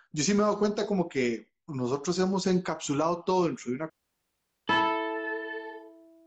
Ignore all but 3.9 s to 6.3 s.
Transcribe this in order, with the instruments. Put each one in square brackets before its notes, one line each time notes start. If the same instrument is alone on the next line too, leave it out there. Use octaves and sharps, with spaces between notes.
[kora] E4 [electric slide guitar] A4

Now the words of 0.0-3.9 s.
Yo sí me he dado cuenta como que nosotros hemos encapsulado todo dentro de una